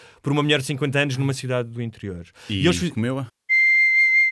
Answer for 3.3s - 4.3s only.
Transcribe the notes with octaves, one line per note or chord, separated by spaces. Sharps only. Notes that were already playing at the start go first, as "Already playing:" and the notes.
C7